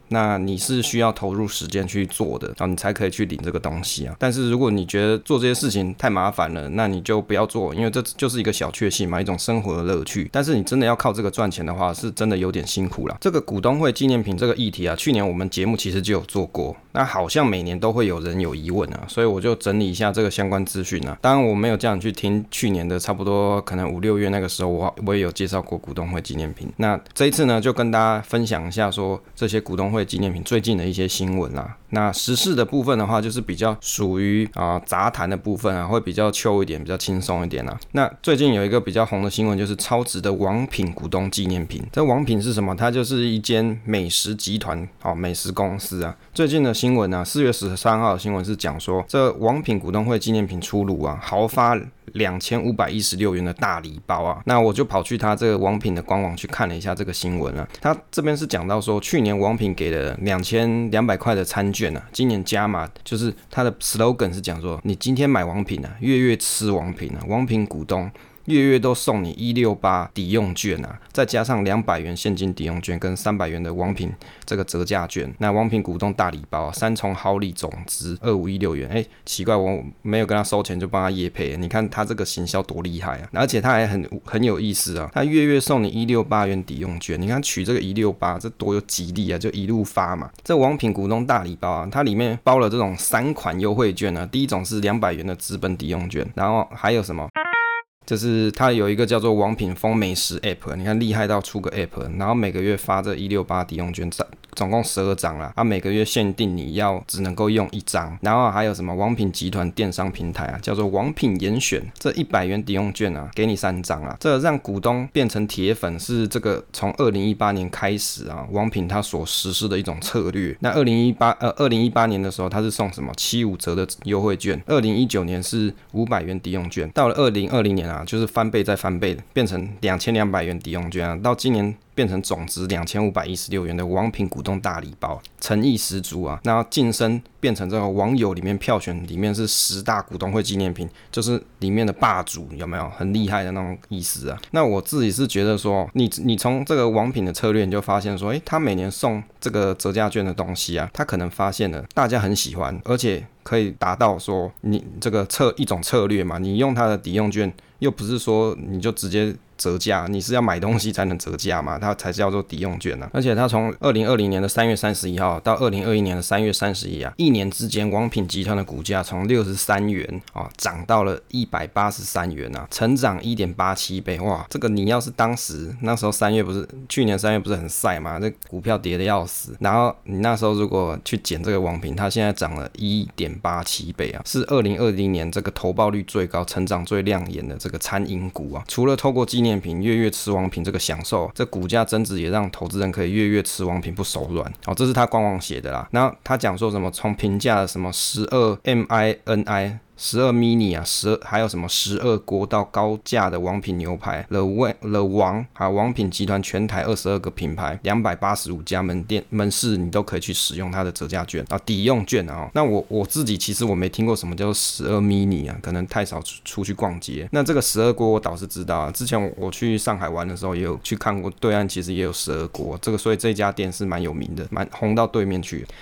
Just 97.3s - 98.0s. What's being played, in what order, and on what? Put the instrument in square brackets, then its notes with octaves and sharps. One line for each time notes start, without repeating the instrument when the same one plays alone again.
[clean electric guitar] D#4
F4
A#4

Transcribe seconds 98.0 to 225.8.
就是它有一个。叫做王品峰美食 App，你看厉害到出个 App，然后每个月发这一六八抵用券，总共十二张啦，啊，每个月限定你要只能够用一张，然后还有什么王品集团电商平台啊，叫做王品严选，这一百元抵用券啊，给你三张啊，这让股东变成铁粉是这个从二零一八年开始啊，王品它所实施的一种策略。那二零一八呃二零一八年的时候，它是送什么七五折的优惠券，二零一九年是五百元抵用券，到了二零二零年啊，就是翻倍再翻倍，变成两千两百元抵用券啊，到今年。变成总值两千五百一十六元的王品股东大礼包，诚意十足啊！那晋升变成这个网友里面票选里面是十大股东会纪念品，就是里面的霸主，有没有很厉害的那种意思啊？那我自己是觉得说，你你从这个王品的策略，你就发现说，诶，他每年送这个折价券的东西啊，他可能发现了大家很喜欢，而且可以达到说你这个策一种策略嘛，你用他的抵用券，又不是说你就直接。折价，你是要买东西才能折价嘛？它才叫做抵用券呢、啊。而且它从二零二零年的三月三十一号到二零二一年的三月三十一啊，一年年之间，王品集团的股价从六十三元啊涨到了一百八十三元啊，成长一点八七倍哇！这个你要是当时那时候三月不是去年三月不是很晒嘛？这股票跌的要死，然后你那时候如果去捡这个王品，它现在涨了一点八七倍啊，是二零二零年这个投报率最高、成长最亮眼的这个餐饮股啊。除了透过纪念品月月吃王品这个享受，这股价增值也让投资人可以月月吃王品不手软哦，这是他官网写的啦。然后他讲说什么，从评价了什么十二 MINI。十二 mini 啊，十二还有什么十二锅到高价的王品牛排，The Way The 王还有王品集团全台二十二个品牌，两百八十五家门店门市，你都可以去使用它的折价券啊，抵用券啊。那我我自己其实我没听过什么叫做十二 mini 啊，可能太少出出去逛街。那这个十二锅我倒是知道啊，之前我去上海玩的时候也有去看过，对岸其实也有十二锅，这个所以这家店是蛮有名的，蛮红到对面去。